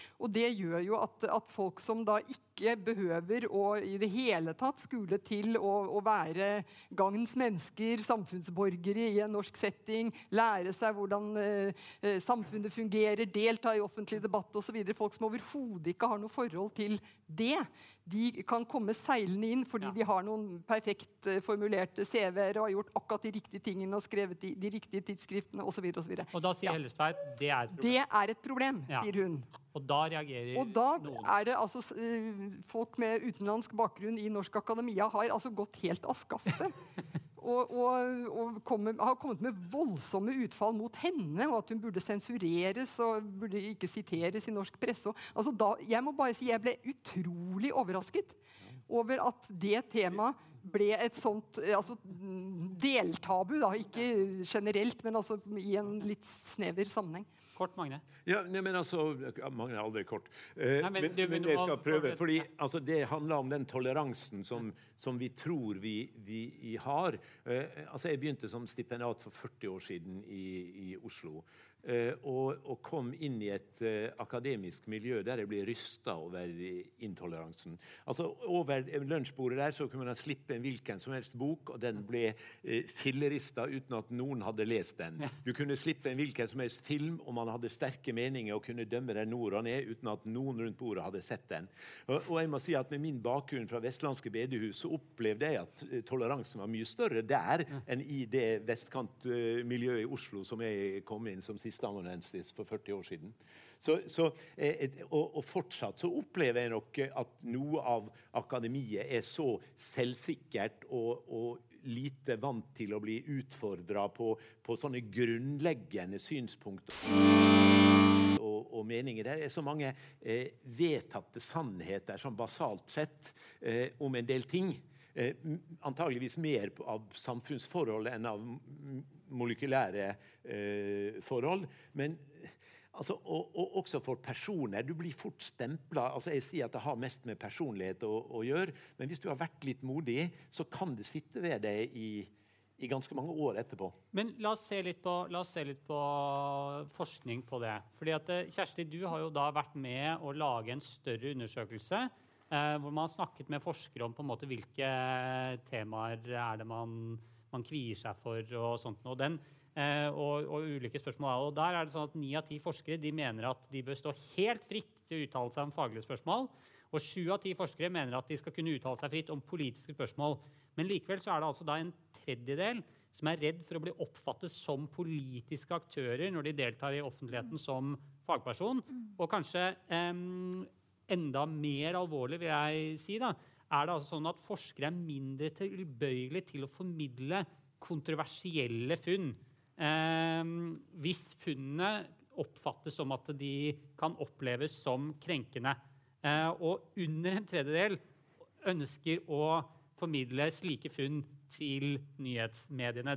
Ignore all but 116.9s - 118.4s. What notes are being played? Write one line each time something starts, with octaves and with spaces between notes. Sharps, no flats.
G2 A3 D4